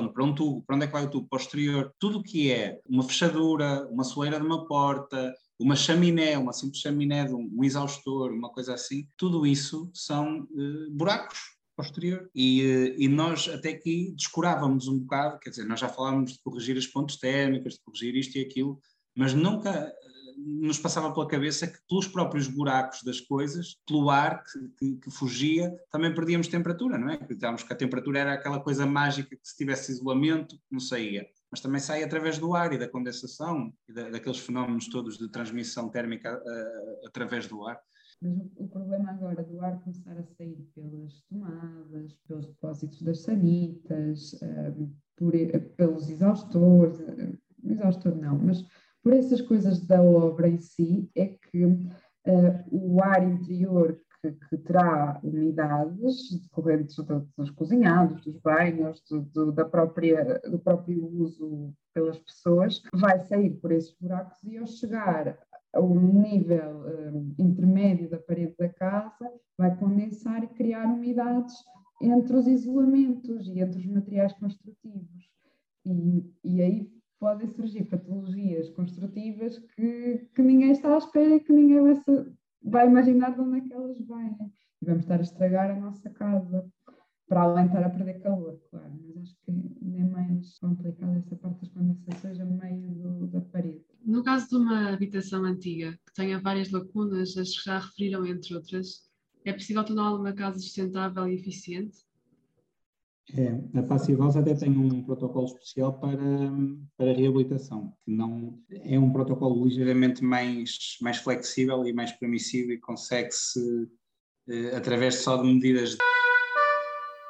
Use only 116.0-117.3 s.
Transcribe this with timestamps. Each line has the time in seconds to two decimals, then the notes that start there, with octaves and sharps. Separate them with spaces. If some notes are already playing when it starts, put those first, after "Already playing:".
Already playing: B4
116.56 D5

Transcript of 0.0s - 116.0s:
onde? Para um tubo, para onde é que vai o tubo? O exterior. Tudo o que é uma fechadura, uma soleira de uma porta, uma chaminé, uma simples chaminé um, um exaustor, uma coisa assim, tudo isso são uh, buracos posterior. E, uh, e nós até aqui descurávamos um bocado, quer dizer, nós já falávamos de corrigir as pontes térmicas, de corrigir isto e aquilo, mas nunca nos passava pela cabeça que pelos próprios buracos das coisas, pelo ar que, que, que fugia, também perdíamos temperatura, não é? Acreditávamos que a temperatura era aquela coisa mágica que se tivesse isolamento não saía. Mas também sai através do ar e da condensação e da, daqueles fenómenos todos de transmissão térmica uh, através do ar. Mas o, problema agora do ar começar a sair pelas tomadas, pelos depósitos das sanitas, por, pelos exaustores, exaustor não, mas por essas coisas da obra em si, é que uh, o ar interior que, que, terá umidades decorrentes dos cozinhados, dos banhos, do, da própria, do próprio uso pelas pessoas, vai sair por esses buracos e ao chegar a um nível um, intermédio da parede da casa, vai condensar e criar umidades entre os isolamentos e entre os materiais construtivos. E, e aí podem surgir patologias construtivas que, que ninguém está à espera e que ninguém vai, vai imaginar de onde é que elas vêm. E vamos estar a estragar a nossa casa, para além de estar a perder calor, claro. Mas acho que nem mais complicado essa parte das condensações a meio do, da parede. No caso de uma habitação antiga, que tenha várias lacunas, as que já referiram entre outras, é possível torná-la uma casa sustentável e eficiente? É, a Passivos até tem um protocolo especial para, para reabilitação, que não é um protocolo ligeiramente mais, mais flexível e mais permissivo e consegue-se, eh, através só de medidas